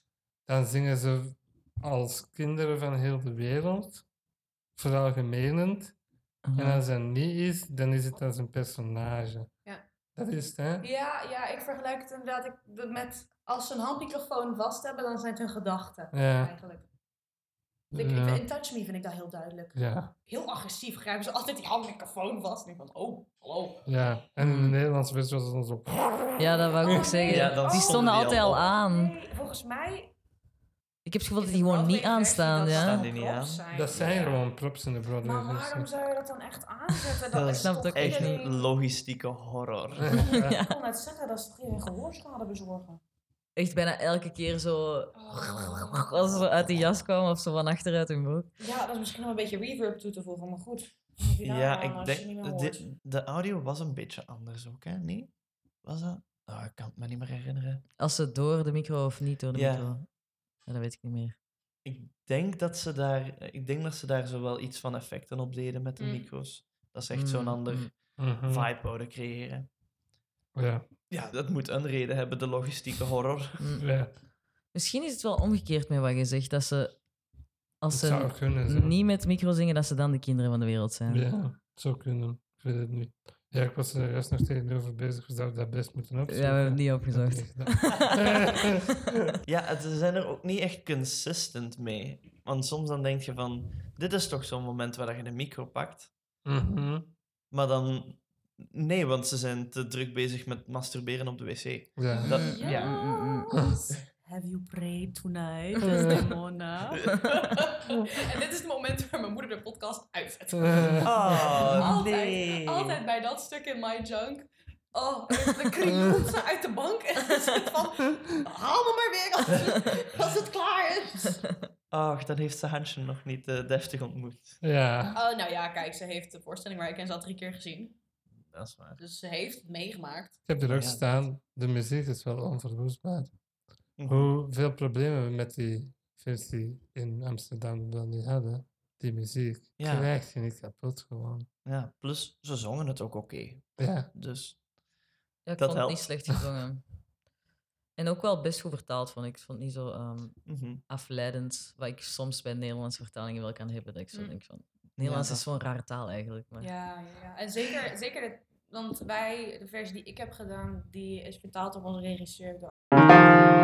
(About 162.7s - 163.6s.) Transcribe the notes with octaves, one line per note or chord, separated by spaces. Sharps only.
C#3
D#3
F3